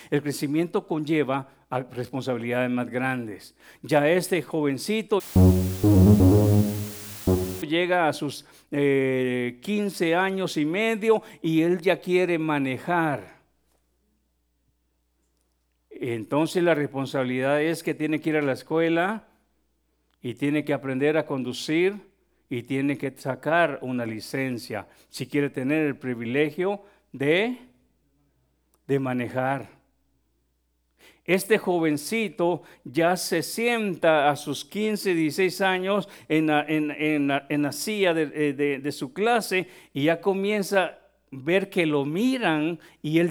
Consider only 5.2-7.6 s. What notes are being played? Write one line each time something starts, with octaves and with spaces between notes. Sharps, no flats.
F#2
G#2
F#2
G#2
F#2
G#2
F#2